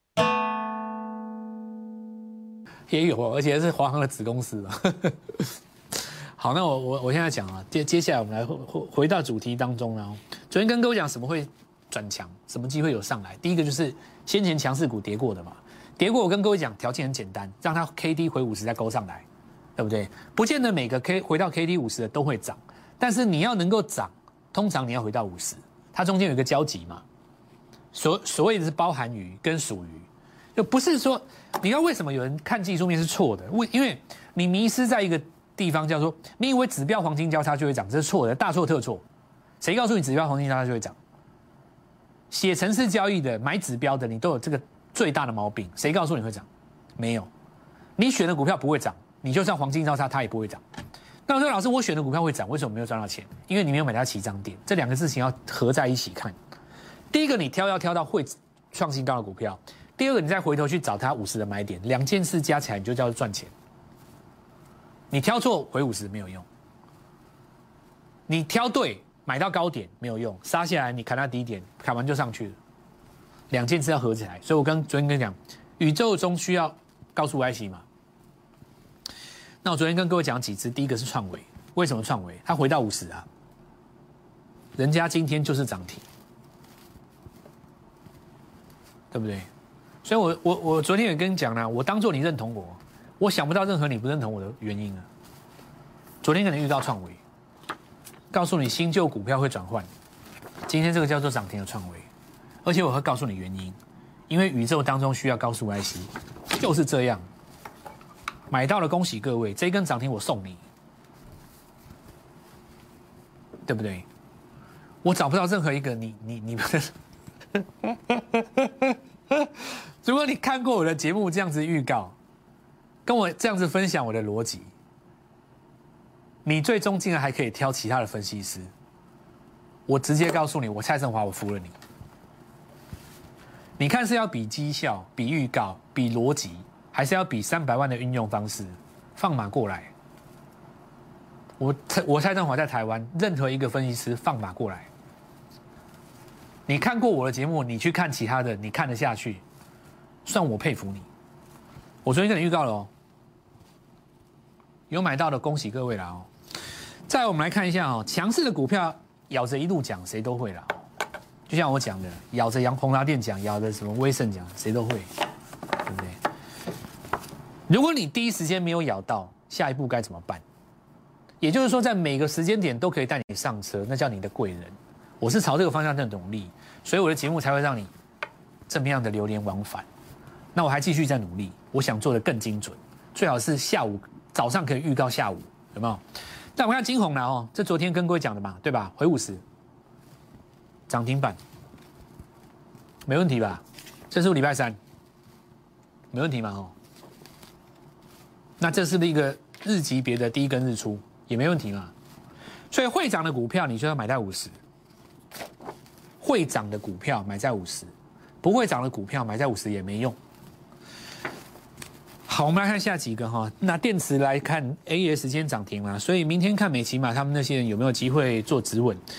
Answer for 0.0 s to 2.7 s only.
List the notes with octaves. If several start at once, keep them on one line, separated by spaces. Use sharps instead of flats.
A3 B3